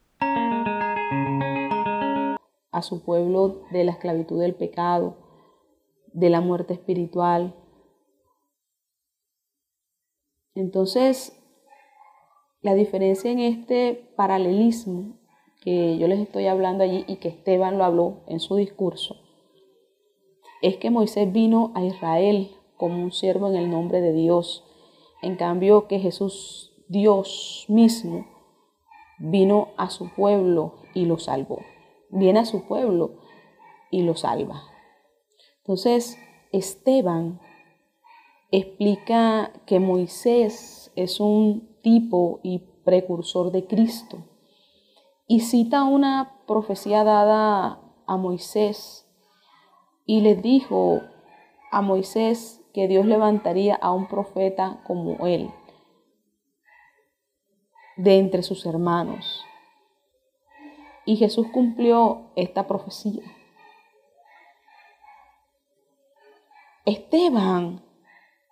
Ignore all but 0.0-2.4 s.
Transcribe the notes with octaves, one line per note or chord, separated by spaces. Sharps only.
C#4 A#5
A#3
G#3
G#3
G#4 A#5
G#4
C#3
C#3
C#4
G#4
G#3 A#5
G#3
C#4
G#3